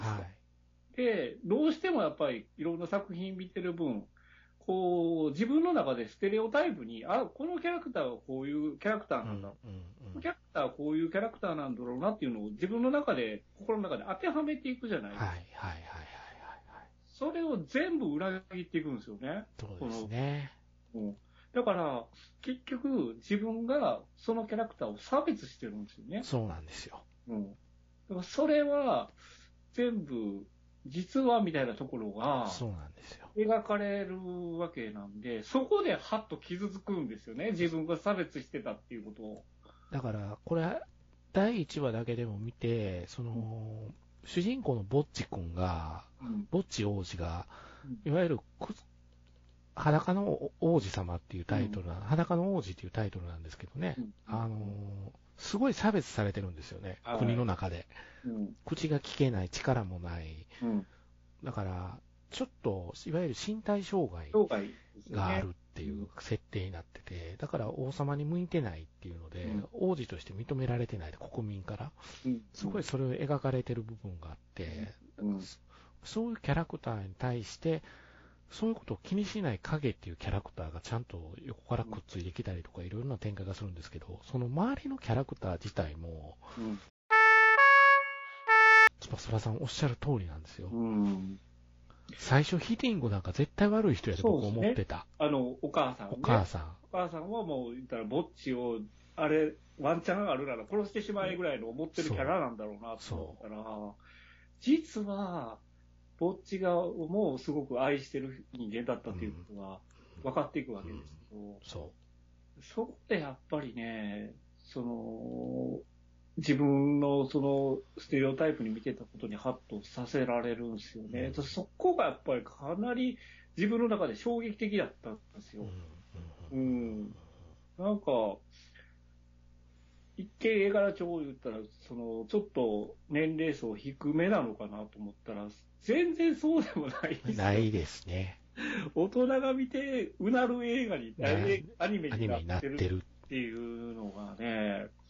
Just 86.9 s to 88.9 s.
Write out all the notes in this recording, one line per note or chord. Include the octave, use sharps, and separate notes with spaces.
A4
C#5
A4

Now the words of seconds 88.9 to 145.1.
スパスパさんおっしゃる通りなんですよ。うん。最初ヒディングなんか絶対悪い人やですね思ってた。あの、お母さん、ね。お母さん。お母さんはもう言ったら、ぼっちを、あれ、ワンチャンあるなら殺してしまえぐらいの思ってるキャラなんだろうなと思ったら、実は、ぼっちがもうすごく愛してる人間だったっていうことが分かっていくわけですけど、そそこでやっぱりね、その、自分のそのステレオタイプに見てたことにハッとさせられるんですよね。うんそこがやっぱりかなり自分の中で衝撃的だったんですう。うよ。んううんん。なんか、一見絵柄帳を言ったら、その、ちょっと年齢層低めなのかなと思ったら、全然そうでもないですよないですね。大人が見て、うなる映画に、ねアニメにになっててる。っていうのがね、